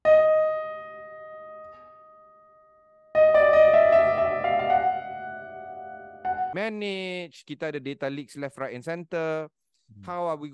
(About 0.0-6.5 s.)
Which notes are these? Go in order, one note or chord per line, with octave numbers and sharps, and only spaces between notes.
D#5
D#5
D5
D#5
E5
E5
E5
F5
F5
F#5
F#5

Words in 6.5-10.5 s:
managed. Kita ada data leaks left, right and center. Hmm. How are we